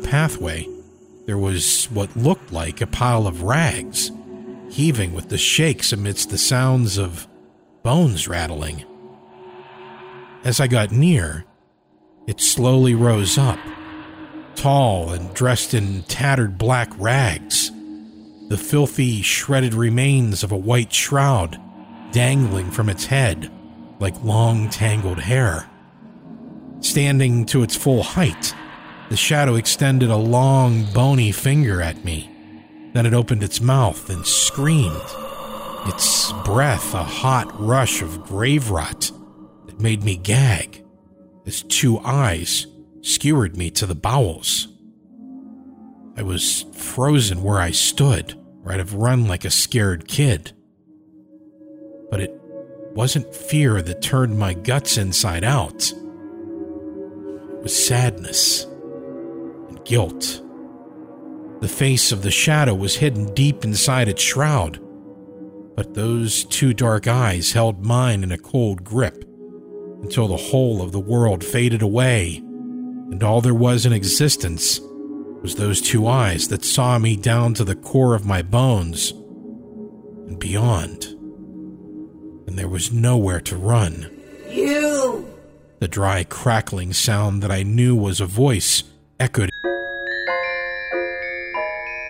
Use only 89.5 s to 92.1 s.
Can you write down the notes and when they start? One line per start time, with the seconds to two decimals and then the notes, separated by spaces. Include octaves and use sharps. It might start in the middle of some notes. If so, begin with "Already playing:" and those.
Already playing: G#6
89.64 F4 A4 C#5 F5
90.07 A6
90.11 A#6
90.27 C5 F5 A5 C6 C7
90.43 D7
90.91 F4 A4 C5 F5
91.22 C#7
91.54 A#4 D#5 G#5 B5 D7
91.87 D#7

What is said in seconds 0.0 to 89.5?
pathway, there was what looked like a pile of rags, heaving with the shakes amidst the sounds of bones rattling. As I got near, it slowly rose up, tall and dressed in tattered black rags the filthy, shredded remains of a white shroud dangling from its head like long, tangled hair. Standing to its full height, the shadow extended a long, bony finger at me. Then it opened its mouth and screamed, its breath a hot rush of grave rot that made me gag as two eyes skewered me to the bowels. I was frozen where I stood, or I'd have run like a scared kid. But it wasn't fear that turned my guts inside out. It was sadness and guilt. The face of the shadow was hidden deep inside its shroud, but those two dark eyes held mine in a cold grip until the whole of the world faded away, and all there was in existence was those two eyes that saw me down to the core of my bones and beyond. And there was nowhere to run. You! The dry crackling sound that I knew was a voice echoed